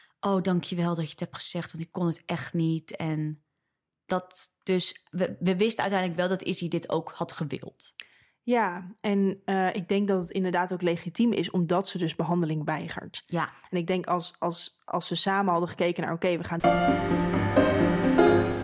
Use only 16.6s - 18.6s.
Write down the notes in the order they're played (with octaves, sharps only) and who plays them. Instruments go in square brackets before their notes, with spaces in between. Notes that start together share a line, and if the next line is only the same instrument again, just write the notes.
[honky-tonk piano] F3 D5 F5
G2
F3
G#1
G2 C5 D#5
F3
C4
F4 G#4
G#1